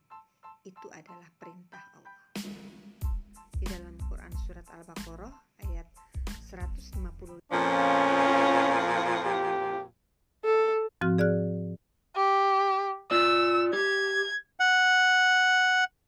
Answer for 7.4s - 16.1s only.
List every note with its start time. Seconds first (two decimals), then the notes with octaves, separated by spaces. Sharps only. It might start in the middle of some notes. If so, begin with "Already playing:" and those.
7.52 F2 A#2 F3 C#4
9.25 G4
10.45 A4
11.01 G#2 F3 C4 F#4 F6
11.18 G#4 D5 F6 F#6
12.16 G4
13.11 F4 D5 E6
13.73 G4 G#6
14.60 F#5